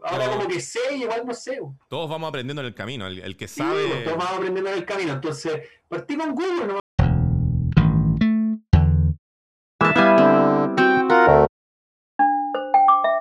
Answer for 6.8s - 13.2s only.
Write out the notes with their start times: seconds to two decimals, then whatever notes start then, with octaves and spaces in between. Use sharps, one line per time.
6.99 E1 D2
7.77 A1 G2 D#3
8.21 A3
8.73 E2 D3
9.81 E3 G#3 A#3 E5 A5
9.96 G3 B3 E4 E5 F5 G#5
10.18 D3 C4
10.77 C4 F#4 G5
11.10 F4 A#4 F#5
11.27 D2 A3
12.19 D4
12.55 C5
12.74 G5
12.88 D6
13.04 E5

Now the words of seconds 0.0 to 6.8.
Ahora no. como que sé y igual no sé. Weón. Todos vamos aprendiendo en el camino, el, el que sabe... Sí, todos vamos aprendiendo en el camino, entonces partí con Google, ¿no?